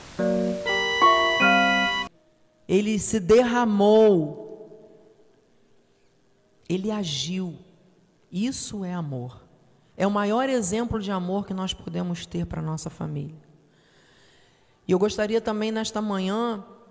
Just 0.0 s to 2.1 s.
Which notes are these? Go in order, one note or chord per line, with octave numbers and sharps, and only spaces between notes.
F#3 A#3 D5
G4 A#4 B5
F4 E5 C#6
G3 C4 F5 F6 D#7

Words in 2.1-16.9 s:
ele se derramou, ele agiu. Isso é amor. É o maior exemplo de amor que nós podemos ter para a nossa família. E eu gostaria também nesta manhã